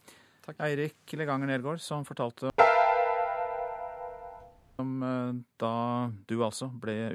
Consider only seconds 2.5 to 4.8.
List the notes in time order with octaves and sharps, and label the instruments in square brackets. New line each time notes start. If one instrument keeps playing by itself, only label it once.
[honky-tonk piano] A#4 B4 E5 F5 G5 A5